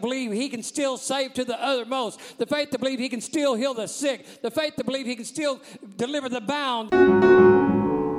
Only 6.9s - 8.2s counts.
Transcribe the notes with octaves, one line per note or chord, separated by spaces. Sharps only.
C#4 F#4
F#3
D2 F#4
F#3
C#4
F#3
D3